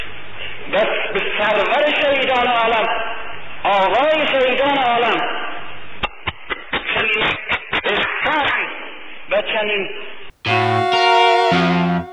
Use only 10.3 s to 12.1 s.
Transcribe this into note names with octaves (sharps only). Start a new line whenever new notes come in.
A2 F#4 F5
A#4
F2 F3